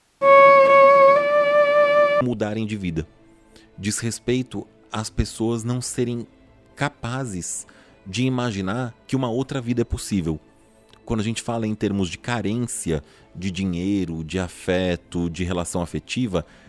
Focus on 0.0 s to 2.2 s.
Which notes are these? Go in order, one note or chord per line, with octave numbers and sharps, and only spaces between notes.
C#5
C#5
D5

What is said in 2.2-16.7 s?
mudarem de vida diz respeito às pessoas não serem capazes de imaginar que uma outra vida é possível. Quando a gente fala em termos de carência de dinheiro, de afeto, de relação afetiva,